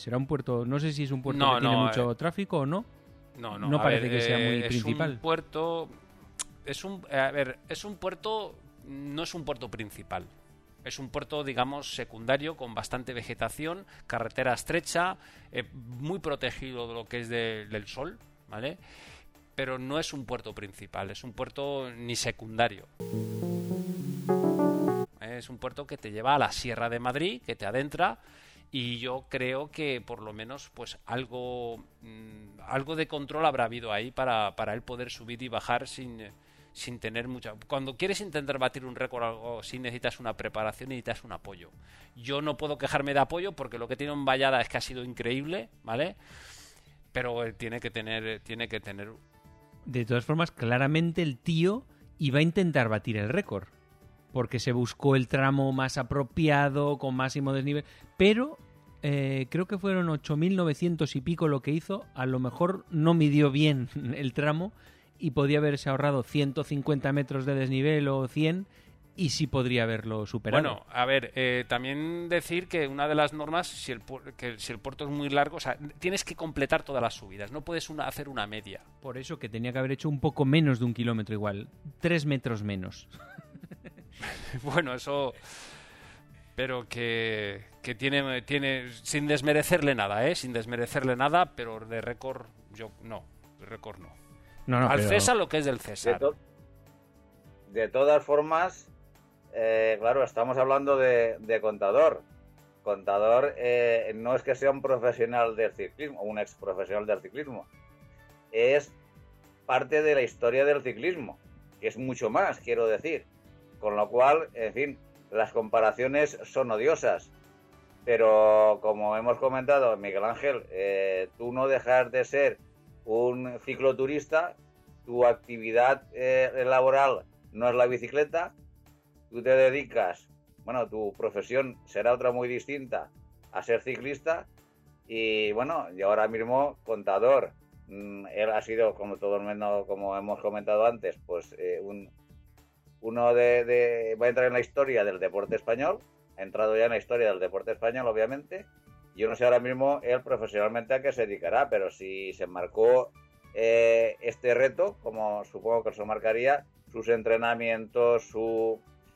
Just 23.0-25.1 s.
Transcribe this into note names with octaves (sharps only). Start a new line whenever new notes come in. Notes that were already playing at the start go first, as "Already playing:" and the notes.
Already playing: A2 F3 G#4 A#4
A2
F3
F#3
C#3
F#3 F#4 G#4
D4 E4
F#3 D4
D#4
B2 F#4 G#4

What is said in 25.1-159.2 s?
¿eh? Es un puerto que te lleva a la Sierra de Madrid, que te adentra y yo creo que por lo menos pues algo mm, algo de control habrá habido ahí para, para él poder subir y bajar sin, sin tener mucha cuando quieres intentar batir un récord o algo así necesitas una preparación necesitas un apoyo yo no puedo quejarme de apoyo porque lo que tiene en Vallada es que ha sido increíble vale pero tiene que tener tiene que tener de todas formas, claramente el tío iba a intentar batir el récord. Porque se buscó el tramo más apropiado, con máximo desnivel. Pero eh, creo que fueron 8.900 y pico lo que hizo. A lo mejor no midió bien el tramo y podía haberse ahorrado 150 metros de desnivel o 100 y sí podría haberlo superado. Bueno, a ver, eh, también decir que una de las normas, si el, que si el puerto es muy largo, o sea, tienes que completar todas las subidas, no puedes hacer una media. Por eso que tenía que haber hecho un poco menos de un kilómetro igual, tres metros menos. bueno, eso... Pero que, que tiene, tiene, sin desmerecerle nada, ¿eh? Sin desmerecerle nada, pero de récord, yo no, de récord no. no, no Al César lo que es del César. de todas formas, eh, claro, estamos hablando de, contador. Contador eh, no es que sea un profesional del ciclismo, un ex profesional del ciclismo. Es parte de la historia del ciclismo, que es mucho más, quiero decir. Con lo cual, en fin, las comparaciones son odiosas. Pero como hemos comentado, Miguel Ángel, eh, tú no dejas de ser un cicloturista, tu actividad laboral no es la bicicleta, tú te dedicas, bueno, tu profesión será otra muy distinta a ser ciclista y bueno, y ahora mismo contador. Mm, él ha sido, como todo el mundo, como hemos comentado antes, pues eh, un, uno de, va a entrar en la historia del deporte español, ha entrado ya en la historia del deporte español, obviamente. Yo no sé ahora mismo él profesionalmente a qué se dedicará, pero si se marcó eh, este reto, como supongo que se marcaría, sus entrenamientos, su